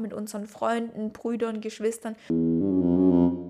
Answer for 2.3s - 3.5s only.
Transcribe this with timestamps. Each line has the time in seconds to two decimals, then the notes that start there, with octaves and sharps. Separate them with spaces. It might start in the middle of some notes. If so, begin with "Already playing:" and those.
Already playing: E2
2.61 G2
2.71 F#2
2.81 F2
2.97 F#2
3.11 F2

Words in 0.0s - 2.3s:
mit unseren Freunden, Brüdern, Geschwistern